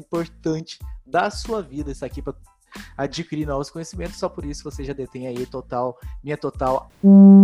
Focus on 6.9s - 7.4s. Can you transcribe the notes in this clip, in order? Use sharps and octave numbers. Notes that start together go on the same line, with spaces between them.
G3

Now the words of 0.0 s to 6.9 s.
importante da sua vida, está aqui para adquirir novos conhecimentos, só por isso você já detém aí total, minha total